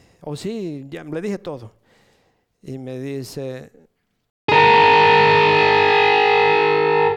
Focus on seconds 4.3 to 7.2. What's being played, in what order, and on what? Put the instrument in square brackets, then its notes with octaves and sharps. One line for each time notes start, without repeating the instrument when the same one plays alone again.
[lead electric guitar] G#4 A#4